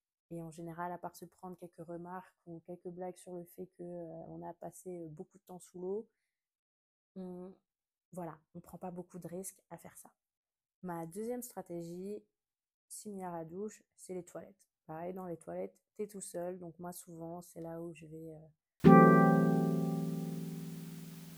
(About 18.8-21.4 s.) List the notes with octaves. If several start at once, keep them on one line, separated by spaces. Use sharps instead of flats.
E3 F#3 A3 C4 G4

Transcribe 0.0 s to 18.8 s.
Et en général, à part se prendre quelques remarques ou quelques blagues sur le fait qu'on euh, a passé beaucoup de temps sous l'eau, on, voilà, on ne prend pas beaucoup de risques à faire ça. Ma deuxième stratégie, similaire à la douche, c'est les toilettes. Pareil, dans les toilettes, tu es tout seul. Donc moi, souvent, c'est là où je vais euh,